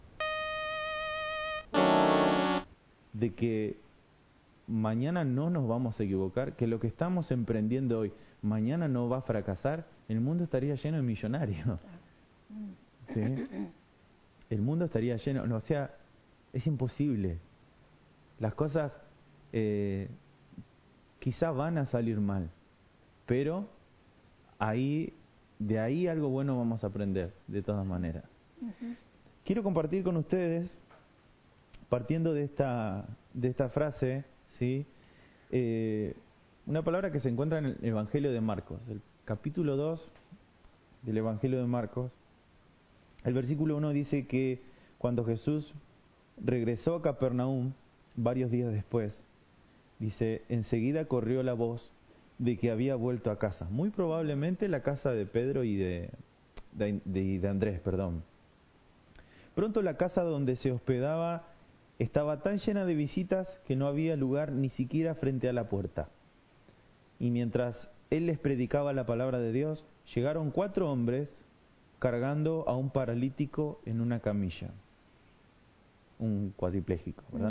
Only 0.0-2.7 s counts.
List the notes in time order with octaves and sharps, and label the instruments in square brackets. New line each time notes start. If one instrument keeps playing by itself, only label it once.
[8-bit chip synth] D#5
[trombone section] D#3 A3 [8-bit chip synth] F#3 C#4 D4